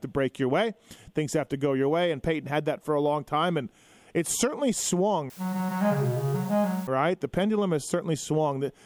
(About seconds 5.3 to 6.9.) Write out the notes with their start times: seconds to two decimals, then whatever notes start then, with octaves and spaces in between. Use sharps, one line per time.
5.40 F#3
5.55 F#3
5.71 F#3
5.81 G#3
5.92 C#3
6.02 B2
6.17 C#3
6.33 F#3
6.44 F#3
6.49 G#3
6.65 F#3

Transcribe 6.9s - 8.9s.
Right, the pendulum has certainly swung.